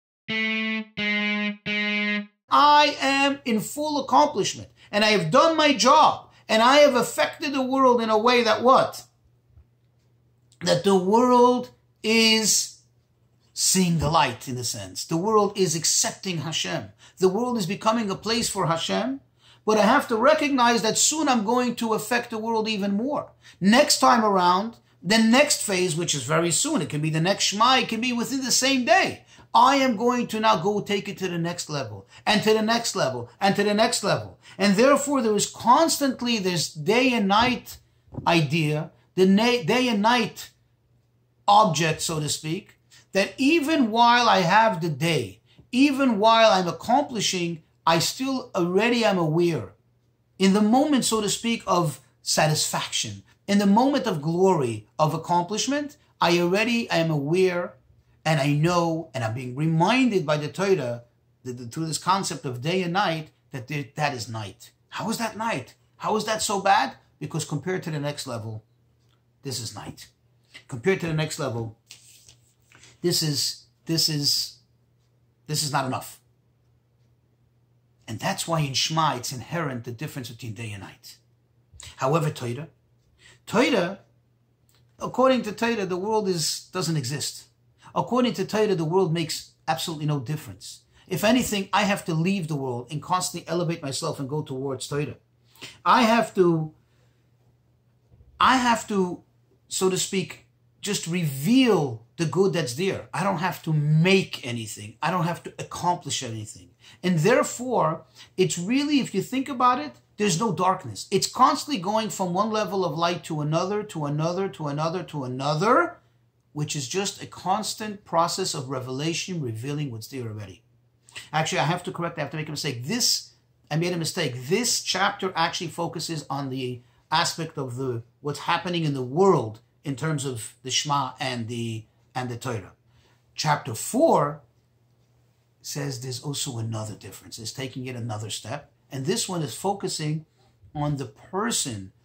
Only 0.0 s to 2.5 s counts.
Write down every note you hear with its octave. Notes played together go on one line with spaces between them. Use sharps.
A3
G#3
G#3